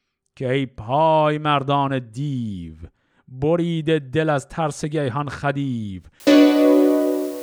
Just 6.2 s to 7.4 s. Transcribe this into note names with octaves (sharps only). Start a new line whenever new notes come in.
D4 F#4 B4 C#5 D#5